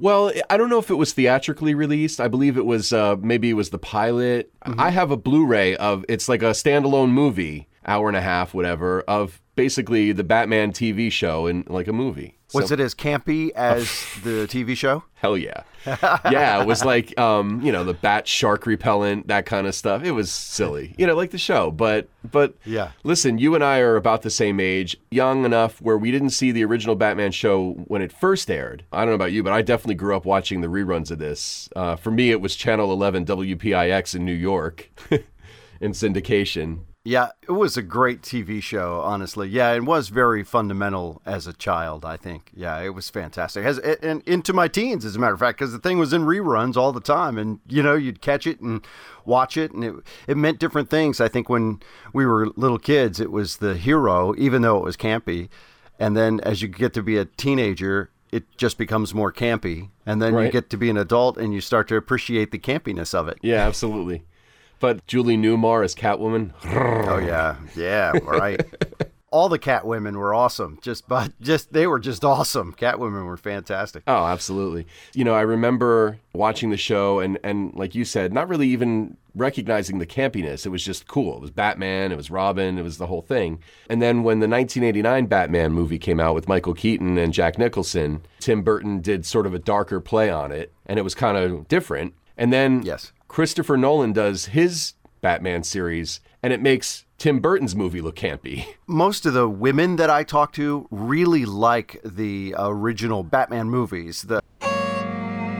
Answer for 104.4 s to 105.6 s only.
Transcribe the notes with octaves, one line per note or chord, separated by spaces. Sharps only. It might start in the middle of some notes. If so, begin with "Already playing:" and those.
G#2 F#3 A#3 C#5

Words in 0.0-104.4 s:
Well, I don't know if it was theatrically released. I believe it was uh, maybe it was the pilot. Mm-hmm. I have a Blu-ray of it's like a standalone movie, hour and a half, whatever, of basically the Batman TV show in like a movie. Was so, it as campy as the TV show? Hell yeah. Yeah, it was like um, you know, the bat shark repellent, that kind of stuff. It was silly. You know, like the show. But but yeah. listen, you and I are about the same age, young enough where we didn't see the original Batman show when it first aired. I don't know about you, but I definitely grew up watching the reruns of this. Uh, for me it was Channel 11 WPIX in New York in syndication. Yeah, it was a great TV show, honestly. Yeah, it was very fundamental as a child, I think. Yeah, it was fantastic. As, and into my teens, as a matter of fact, because the thing was in reruns all the time. And, you know, you'd catch it and watch it, and it, it meant different things. I think when we were little kids, it was the hero, even though it was campy. And then as you get to be a teenager, it just becomes more campy. And then right. you get to be an adult and you start to appreciate the campiness of it. Yeah, absolutely. But Julie Newmar as Catwoman. Oh yeah, yeah, right. All the Catwomen were awesome. Just but just they were just awesome. Catwomen were fantastic. Oh, absolutely. You know, I remember watching the show and and like you said, not really even recognizing the campiness. It was just cool. It was Batman, it was Robin, it was the whole thing. And then when the 1989 Batman movie came out with Michael Keaton and Jack Nicholson, Tim Burton did sort of a darker play on it and it was kind of different. And then yes. Christopher Nolan does his Batman series, and it makes Tim Burton's movie look campy. Most of the women that I talk to really like the original Batman movies, the